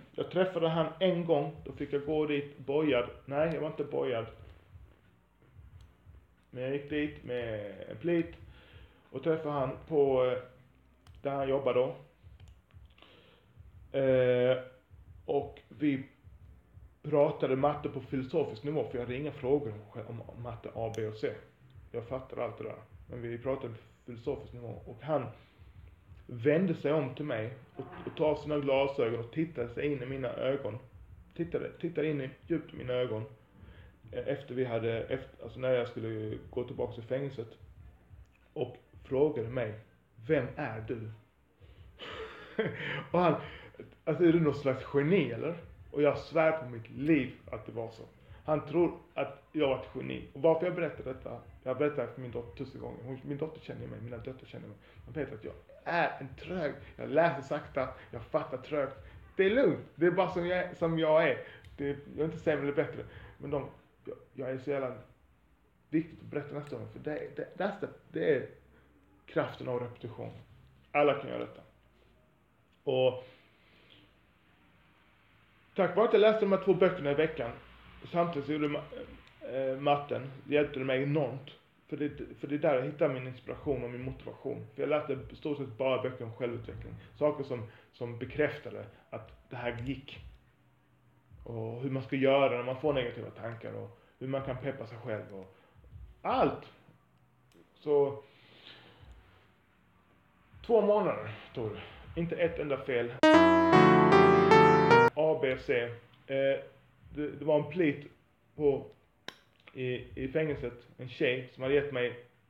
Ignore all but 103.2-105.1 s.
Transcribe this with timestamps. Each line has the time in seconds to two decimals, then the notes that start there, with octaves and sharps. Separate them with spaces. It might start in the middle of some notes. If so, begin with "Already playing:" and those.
103.23 D#4
103.33 F#2 E4
103.72 D3 F3 A3 F#4
104.12 F#2 G4
104.51 D3 F3 A3 A4
104.90 B2 A#4